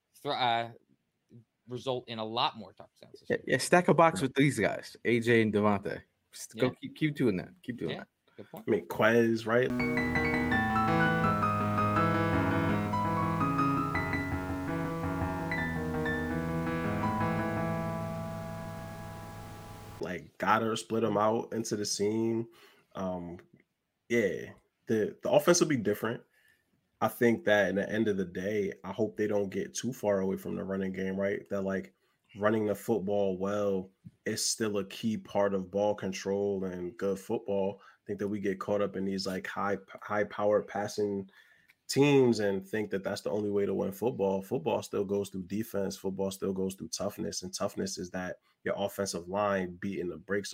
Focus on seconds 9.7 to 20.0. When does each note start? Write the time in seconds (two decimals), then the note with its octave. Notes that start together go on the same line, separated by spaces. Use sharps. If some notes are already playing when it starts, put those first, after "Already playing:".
Already playing: B2
9.80 D#3 C#7
9.97 E2 B6
10.15 D#3 B6
10.25 C#7
10.33 E2 B6
10.51 A2 A6
10.70 A2
10.76 E6
10.88 E3
11.00 F#6
11.06 E3
11.24 G#2 E6
11.42 G#2 D#6
11.60 G#2
11.78 G#2 D#6
11.96 E3 E6
12.14 E3
12.33 F#2
12.51 E3
12.69 G#2
12.86 G#2
12.93 B5
13.05 E3
13.17 C#6
13.22 E3
13.40 C#3 D#6
13.58 C#3 D#6
13.77 C#3 E6
13.95 F#2 B6
14.13 F#2 B6
14.32 F#2
14.49 F#2
14.68 E3
14.85 E3
15.03 F#2
15.21 F#2
15.39 E3
15.51 B6
15.57 E2 A6
15.76 D#3
15.94 D#3
16.06 A6
16.12 E2
16.30 E3
16.48 E3
16.66 E3
16.84 G#2
17.02 A2 B5
17.20 E3
17.39 E3
17.57 E3